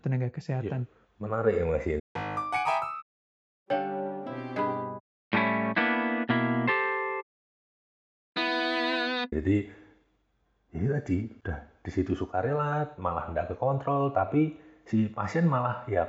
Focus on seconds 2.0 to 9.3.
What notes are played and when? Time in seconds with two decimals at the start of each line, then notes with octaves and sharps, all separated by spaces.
2.15 G#1
2.37 D6
2.52 F#5 G#5 C#7 D7
2.65 E5 G5 G#5 A#5 B5 D#6
2.82 E6
3.70 D3 G3 C#4 D4 C#5 F5 G5
4.26 B2 C4 E4 G4
4.56 G2 G#4 B4 D#5 B5
5.33 A2 G3 A3 C#4 E4
5.76 A#3 B3 D4 E4
6.29 B2 A#3 E4
6.67 G4 A4 C5
8.37 B3 E4